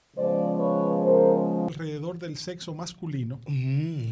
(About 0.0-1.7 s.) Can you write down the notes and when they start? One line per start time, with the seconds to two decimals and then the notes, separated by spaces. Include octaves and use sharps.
0.15 C#3 F3 G#3 B3 C5 D5
0.58 B4 C#5
1.01 A#4 C5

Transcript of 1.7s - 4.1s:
alrededor del sexo masculino,